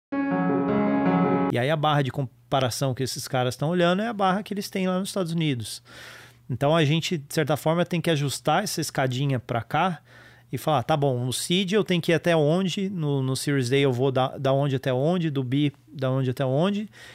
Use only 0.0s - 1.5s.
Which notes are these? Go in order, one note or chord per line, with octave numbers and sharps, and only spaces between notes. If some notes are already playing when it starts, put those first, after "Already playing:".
C#4
F#3
C#3
C#2
C#4
F#3
C#3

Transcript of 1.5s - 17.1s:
E aí a barra de comparação que esses caras estão olhando é a barra que eles têm lá nos Estados Unidos. Então a gente, de certa forma, tem que ajustar essa escadinha para cá e falar, tá bom, no seed eu tenho que ir até onde, no, no Series A eu vou da, da onde até onde, do B da onde até onde,